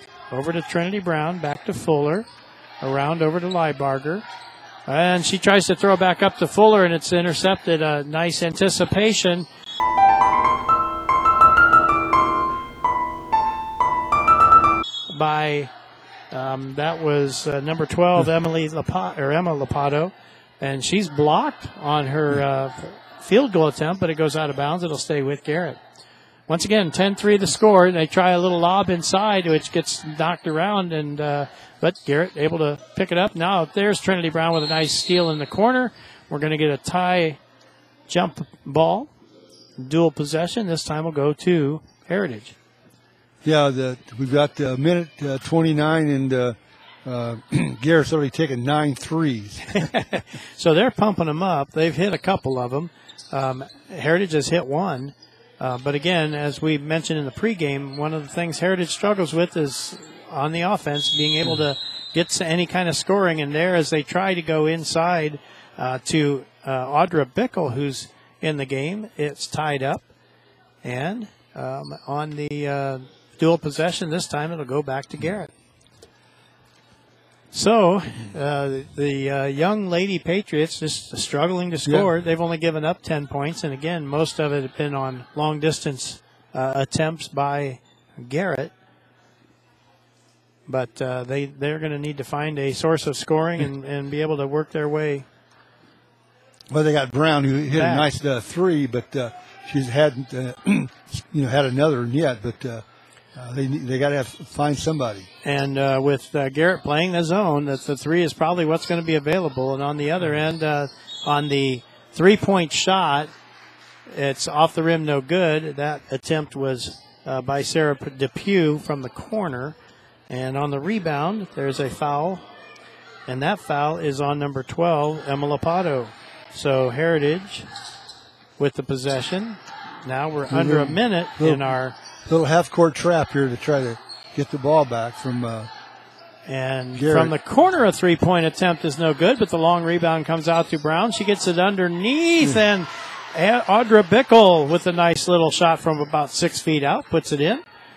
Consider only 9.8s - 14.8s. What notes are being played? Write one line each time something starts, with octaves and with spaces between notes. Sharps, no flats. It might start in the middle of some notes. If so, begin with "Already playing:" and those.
Already playing: A5 B5
G5
A5
B5
C6
C6
E6
C6
E6
E6
F6
E6
D6
C6
B5
A5
B5
D6
E6
E6
E6
D6